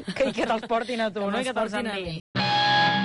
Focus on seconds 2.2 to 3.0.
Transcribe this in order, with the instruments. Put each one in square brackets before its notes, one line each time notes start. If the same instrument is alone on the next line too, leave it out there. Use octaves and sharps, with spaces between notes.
[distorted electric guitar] C2 G#5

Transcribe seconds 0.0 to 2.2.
que, i que te'ls portin a tu, Que no? I que te'ls portin a enviïn.